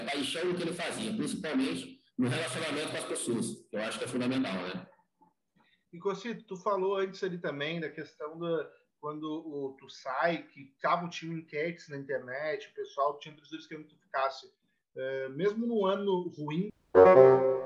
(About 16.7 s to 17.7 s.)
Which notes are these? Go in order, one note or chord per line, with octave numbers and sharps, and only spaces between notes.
F#2
F#3
C3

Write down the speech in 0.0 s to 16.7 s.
a paixão que ele fazia, principalmente no relacionamento com as pessoas, que eu acho que é fundamental, né? E Cocito, tu falou antes ali também da questão da quando o, tu sai, que tava tinha enquetes na internet, o pessoal tinha querendo que tu ficasse. É, mesmo no ano ruim